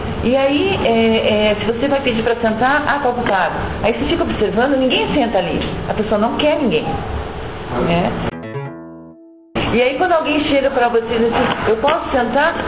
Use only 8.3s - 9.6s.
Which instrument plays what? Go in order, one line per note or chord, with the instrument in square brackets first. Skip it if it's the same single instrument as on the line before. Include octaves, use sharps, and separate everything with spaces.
[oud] E2
A2
C#3
E2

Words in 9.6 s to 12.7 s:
E aí quando alguém chega para você e diz assim, eu posso sentar?